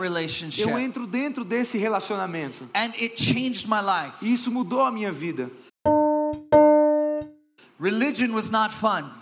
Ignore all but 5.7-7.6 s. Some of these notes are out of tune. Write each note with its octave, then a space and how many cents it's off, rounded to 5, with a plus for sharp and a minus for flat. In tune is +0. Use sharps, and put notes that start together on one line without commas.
D4 +45
D4 +40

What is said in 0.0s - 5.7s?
relationship, entro dentro desse relacionamento. and it changed my life. E isso mudou a minha vida.